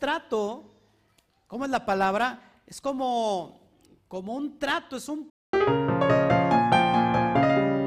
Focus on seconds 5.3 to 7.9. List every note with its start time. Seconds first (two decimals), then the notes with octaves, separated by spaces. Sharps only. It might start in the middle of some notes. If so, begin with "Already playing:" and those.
5.53 G4
5.60 G#4
5.67 C#3 A#4
5.88 F3
6.01 C#5
6.09 C#3 D#5
6.30 F3 F5
6.51 A#2 G#5
6.72 F3 G5
6.94 A#2 G#5
7.14 F3 G#5
7.35 C#3 F5
7.43 D#5
7.49 F5
7.56 G3